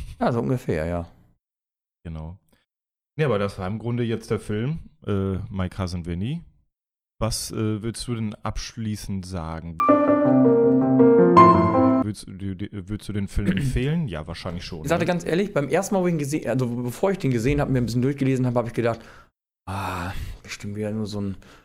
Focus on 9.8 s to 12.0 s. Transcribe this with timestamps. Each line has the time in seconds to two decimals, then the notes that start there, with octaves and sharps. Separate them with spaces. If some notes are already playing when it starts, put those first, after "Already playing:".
Already playing: D6
9.89 D4
10.08 D4
10.25 C3
10.45 A#3
10.63 C3
10.81 C3
10.99 A#3
11.18 F3
11.36 A2 C6
11.55 A2
11.74 C4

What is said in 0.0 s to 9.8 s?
Ja, so ungefähr, ja. Genau. Ja, aber das war im Grunde jetzt der Film, äh, My Cousin Vinny. Was äh, würdest du denn abschließend sagen?